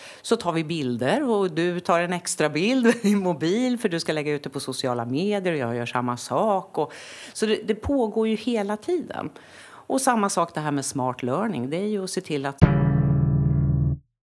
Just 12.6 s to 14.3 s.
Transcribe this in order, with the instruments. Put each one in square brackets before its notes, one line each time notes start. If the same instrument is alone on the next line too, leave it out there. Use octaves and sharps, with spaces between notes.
[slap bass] D#1 C#3 E3 G3